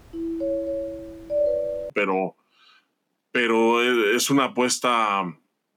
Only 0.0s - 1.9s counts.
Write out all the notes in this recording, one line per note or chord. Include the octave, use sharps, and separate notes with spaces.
E4
C#5
C#5
D5
C#5
B4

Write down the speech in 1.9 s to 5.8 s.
Pero, pero es una apuesta,